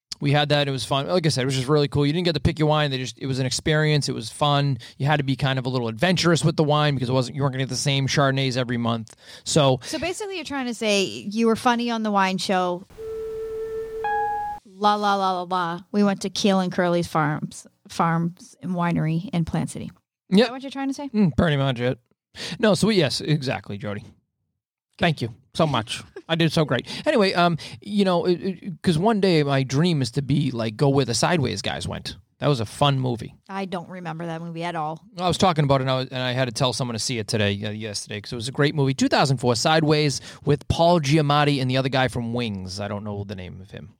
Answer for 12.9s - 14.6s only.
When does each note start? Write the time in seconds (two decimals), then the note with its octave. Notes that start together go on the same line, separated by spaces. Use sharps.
12.98 A4
14.04 G#5